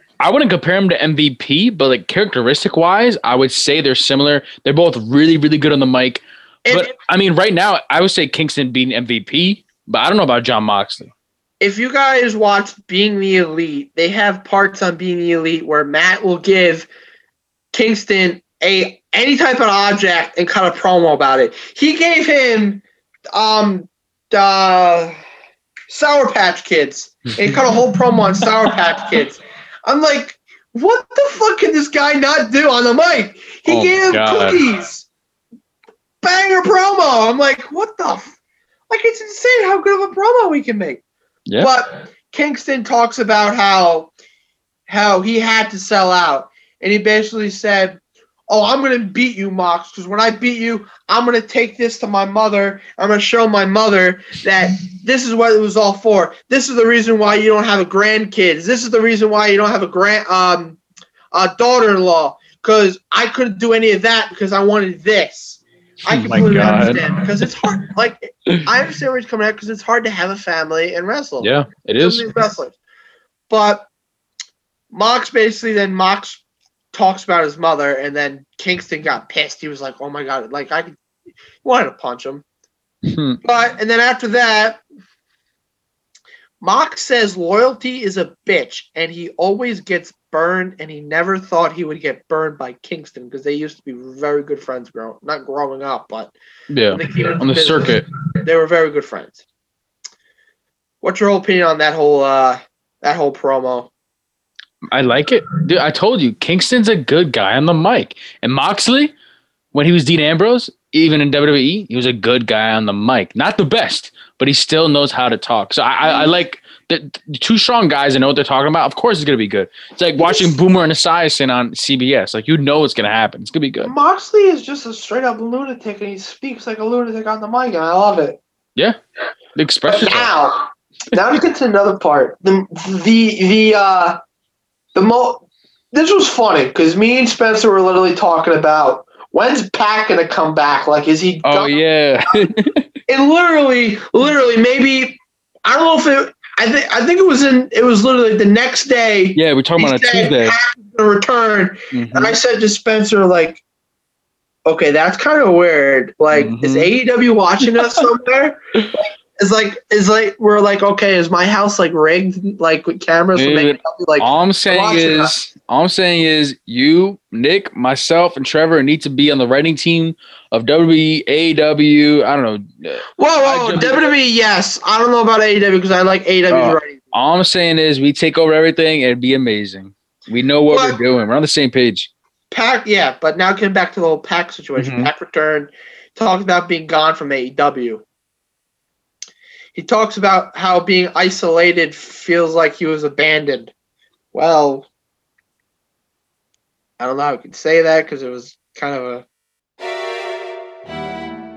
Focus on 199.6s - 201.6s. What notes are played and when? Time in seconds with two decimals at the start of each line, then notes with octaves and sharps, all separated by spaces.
199.80 F#4 G4 A#4 D5 E5 F5
200.86 D#2 G3 E4 F#5
201.24 A3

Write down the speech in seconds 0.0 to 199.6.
I wouldn't compare him to MVP. But like characteristic wise, I would say they're similar. They're both really, really good on the mic. and But I mean, right now, I would say Kingston beating MVP. But I don't know about Jon Moxley. if you guys watch Being the Elite, they have parts on Being the Elite where Matt will give Kingston a any type of object and cut a promo about it. He gave him um the Sour Patch Kids. And he cut a whole promo on Sour Patch Kids. I'm like, what the fuck can this guy not do on the mic? He Oh, gave God. cookies. Banger promo. I'm like, what the f- like it's insane how good of a promo we can make. Yeah. But Kingston talks about how how he had to sell out, and he basically said, "Oh, I'm gonna beat you, Mox, because when I beat you, I'm gonna take this to my mother. I'm gonna show my mother that this is what it was all for. This is the reason why you don't have a grandkids. This is the reason why you don't have a grand um a daughter-in-law. Because I couldn't do any of that because I wanted this." I Oh completely God. understand because it's hard. Like I understand where he's coming at because it's hard to have a family and wrestle. Yeah, it Some is. wrestlers. But Mox basically then Mox talks about his mother, and then Kingston got pissed. He was like, "Oh my god!" Like I could, wanted to punch him. Hmm. But and then after that, Mox says loyalty is a bitch, and he always gets burned, and he never thought he would get burned by Kingston because they used to be very good friends, growing not growing up, but Yeah, on the business, circuit. they were very good friends. What's your opinion on that whole uh that whole promo? I like it. Dude, I told you, Kingston's a good guy on the mic. And Moxley, when he was Dean Ambrose, even in WWE, he was a good guy on the mic. Not the best, but he still knows how to talk. So I, I, I like the, the two strong guys that know what they're talking about. Of course, it's gonna be good. It's like watching Boomer and Esiason on CBS. Like you know what's gonna happen. It's gonna be good. Moxley is just a straight up lunatic, and he speaks like a lunatic on the mic, and I love it. Yeah, the expression. Now, now to get to another part. The the the uh the mo. This was funny because me and Spencer were literally talking about when's Pac gonna come back. Like, is he? Oh done? yeah. And literally, literally, maybe I don't know if it. I think I think it was in. It was literally the next day. yeah, we're talking about a Tuesday. Gonna return, Mhm. and I said to Spencer, like, okay, that's kind of weird. Like, is Mhm. AEW watching us somewhere? Like, It's like, it's like we're like, okay, is my house like rigged, like with cameras? Dude, making like, all I'm saying is, all I'm saying is, you, Nick, myself, and Trevor need to be on the writing team of WWE, AEW. I don't know. Uh, whoa, whoa, I- WWE, yes. I don't know about AEW because I like AEW's Oh. writing. All I'm saying is, we take over everything. It'd be amazing. We know what But- we're doing. We're on the same page. Pac, yeah, but now getting back to the whole Pac situation. Mhm. Pac returned, talked about being gone from AEW. He talks about how being isolated feels like he was abandoned. Well, I don't know how I could say that because it was kind of a,